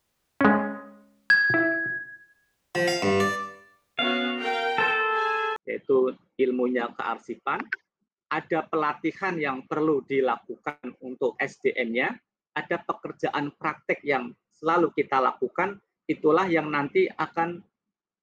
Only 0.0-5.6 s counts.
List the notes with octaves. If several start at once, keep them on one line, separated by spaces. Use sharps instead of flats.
G#3 C#4
G#6
E4
F3
F5
G2
D5
B3 C#4 F#4 F5
A#4 G5
A4 C5
G#4 G#5